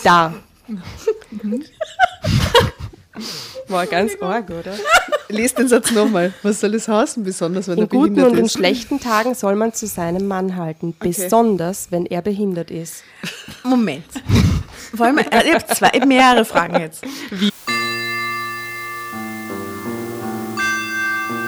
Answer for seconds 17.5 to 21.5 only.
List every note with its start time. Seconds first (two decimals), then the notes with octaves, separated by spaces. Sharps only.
17.67 A#2 D6 A6 C7
19.12 A2
19.49 G2
19.85 A#2
20.21 A2
20.57 D6 G6 C7
21.29 A#2